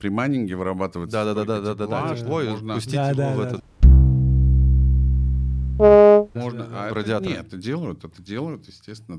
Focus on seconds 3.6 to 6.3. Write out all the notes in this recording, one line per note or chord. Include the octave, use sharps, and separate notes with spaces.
C2
G#3